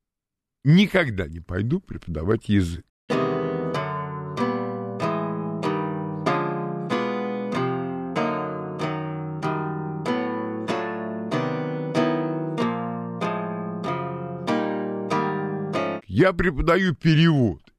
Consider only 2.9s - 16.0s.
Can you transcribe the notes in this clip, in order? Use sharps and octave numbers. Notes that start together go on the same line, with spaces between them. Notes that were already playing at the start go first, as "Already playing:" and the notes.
E2 C3 D#3 G#3 B3
F#2 D3 F#3
A#2 G3 B3
A2 E3 G#3
G2 D#3 G3
D3 F3 G#3 C#4 F4
B2 G#3 B3 D4 F4
F2 C3 F3
F#2 D3 F#3 A#3 D#4
F#2 D#3 F#3
F#2 D#3 G3
A2 F#3 B3
A2 F#3 A3 D4 F4
C3 D#3 F#3 B3 D4
D#3 F#3 B3 E4
A#2 F3 A#3
A2 F3 G#3
F#2 C#3 F3
A#2 G3 A#3 D#4
G#2 D#3 G3 A#3
G#2 F3 A3 C#4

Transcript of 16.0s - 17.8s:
Я преподаю перевод.